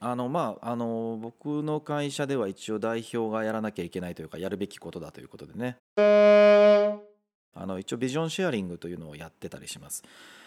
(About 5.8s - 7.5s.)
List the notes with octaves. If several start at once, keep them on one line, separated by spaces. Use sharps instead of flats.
G#3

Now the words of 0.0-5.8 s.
あのまああの僕の会社では一応代表がやらなきゃいけないというかやるべきことだということでね。